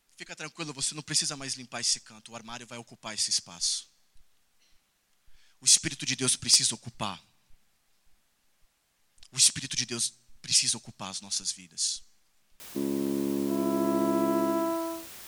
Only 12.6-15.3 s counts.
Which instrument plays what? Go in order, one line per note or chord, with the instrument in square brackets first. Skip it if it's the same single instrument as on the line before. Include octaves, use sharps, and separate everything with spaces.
[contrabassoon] C#2
[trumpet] E4